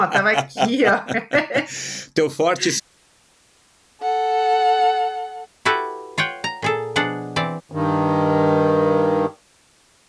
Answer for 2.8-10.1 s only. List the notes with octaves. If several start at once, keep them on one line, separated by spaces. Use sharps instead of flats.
A4 F#5
E4 F#4 G4 A4 B4
F4 C#5 F#5 G5
A#5
A#2 G#4 A4
B2 F3 D4 G#4 D5 F#5
E3 C4 D5
G2 D#3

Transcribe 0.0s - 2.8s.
Ó, tava aqui, ó. Teu forte,